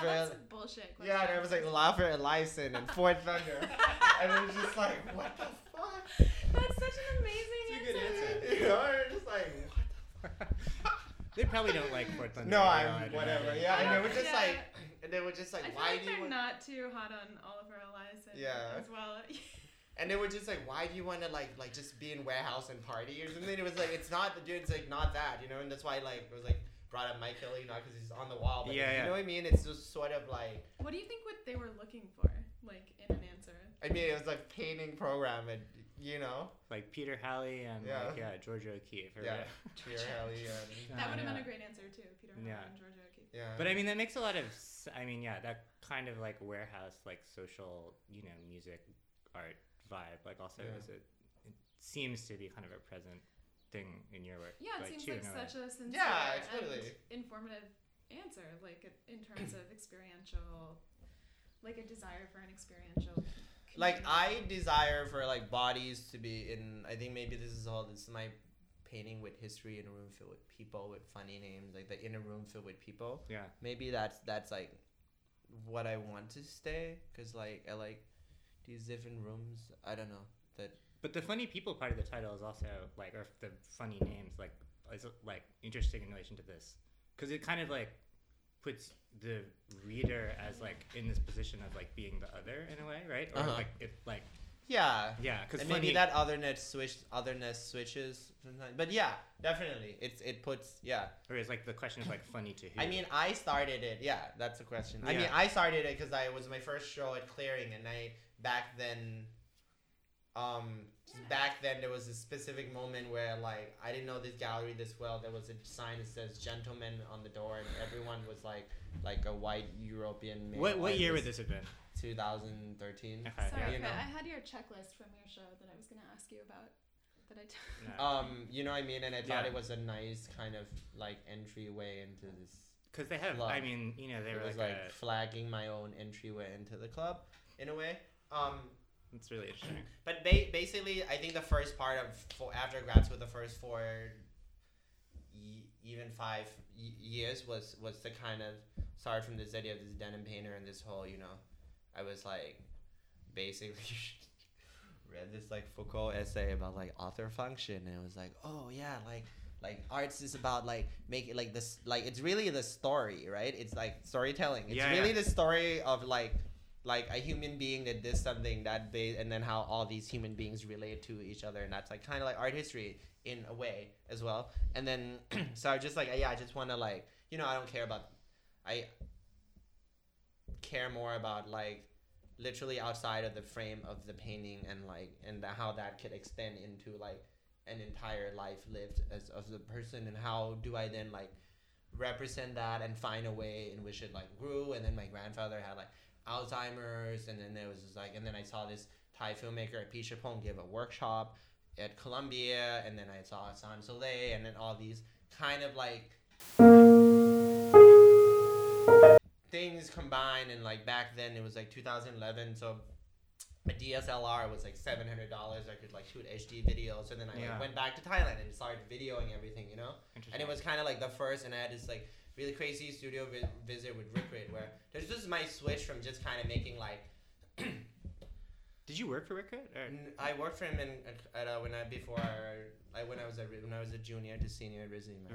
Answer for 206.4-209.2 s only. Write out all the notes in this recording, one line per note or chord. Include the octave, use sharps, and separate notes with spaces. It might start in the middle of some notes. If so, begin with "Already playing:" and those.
A#3
G#4
A#4
D#5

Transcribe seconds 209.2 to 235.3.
things combined, and like back then it was like 2011, so a DSLR was like seven hundred dollars. I could like shoot HD videos, and then I Yeah. like, went back to Thailand and started videoing everything, you know. And it was kind of like the first, and I had this like really crazy studio vi- visit with Rick where there's just my switch from just kind of making like Did you work for Rick Rit, or? I worked for him in at uh, when I before like when I was a when I was a junior to senior at RISD, my